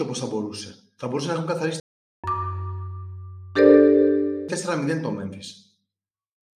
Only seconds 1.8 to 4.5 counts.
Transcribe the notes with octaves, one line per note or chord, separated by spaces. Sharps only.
F#2 D6
D4 G4 A4 A#4 C5 D5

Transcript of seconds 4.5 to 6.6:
4-0 το Memphis.